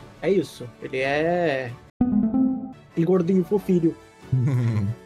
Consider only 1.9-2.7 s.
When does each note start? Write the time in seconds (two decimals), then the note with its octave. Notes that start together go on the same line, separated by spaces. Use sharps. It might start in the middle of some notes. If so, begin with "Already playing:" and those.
2.01 B3
2.12 G#3
2.23 A3
2.34 C4